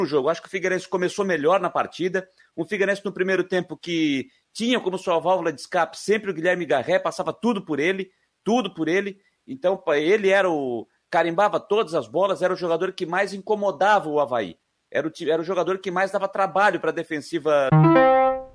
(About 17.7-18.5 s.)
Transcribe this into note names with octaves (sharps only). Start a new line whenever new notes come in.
D#3
E4
C4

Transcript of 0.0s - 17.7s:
jogo. Acho que o Figueirense começou melhor na partida. Um Figueirense no primeiro tempo que tinha como sua válvula de escape sempre o Guilherme Garré, passava tudo por ele, tudo por ele. Então, ele era o. carimbava todas as bolas, era o jogador que mais incomodava o Havaí. Era o, era o jogador que mais dava trabalho para a defensiva